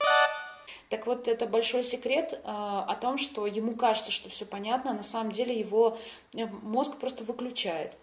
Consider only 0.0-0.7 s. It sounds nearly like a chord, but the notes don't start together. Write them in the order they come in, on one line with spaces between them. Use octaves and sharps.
D5 D#5 F#5 A5